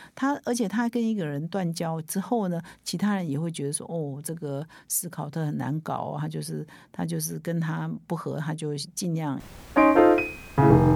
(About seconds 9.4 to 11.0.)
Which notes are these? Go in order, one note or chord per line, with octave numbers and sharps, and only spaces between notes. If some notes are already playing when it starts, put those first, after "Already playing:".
C#4 D#4 C6 D7
D#4 F4 A4 C5
D#7
A2 C#3
F1 D#3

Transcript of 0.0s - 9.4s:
他而且他跟一个人断交之后呢，其他人也会觉得说，哦，这个斯考特很难搞，他就是他就是跟他不和，他就尽量。